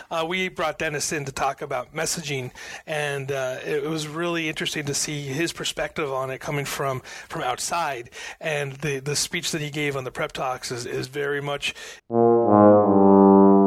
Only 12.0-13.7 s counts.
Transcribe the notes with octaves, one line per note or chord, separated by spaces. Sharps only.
A#2
G#2
G2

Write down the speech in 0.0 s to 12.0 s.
Uh, we brought Dennis in to talk about messaging, and uh, it was really interesting to see his perspective on it coming from from outside. And the the speech that he gave on the prep talks is, is very much